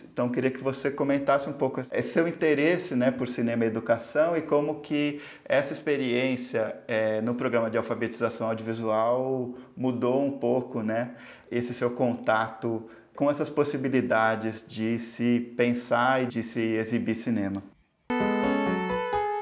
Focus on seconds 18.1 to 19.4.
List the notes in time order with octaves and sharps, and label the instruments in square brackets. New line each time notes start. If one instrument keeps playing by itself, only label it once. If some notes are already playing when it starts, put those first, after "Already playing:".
Already playing: [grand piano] B3 [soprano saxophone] A4
[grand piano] G#3
C#4
F#3
B4
G#4